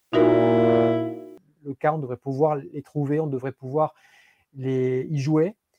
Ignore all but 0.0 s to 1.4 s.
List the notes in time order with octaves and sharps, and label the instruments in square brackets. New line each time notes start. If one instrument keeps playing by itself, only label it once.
[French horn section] A#2 [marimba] D#4 F#4 A#4 [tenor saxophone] E4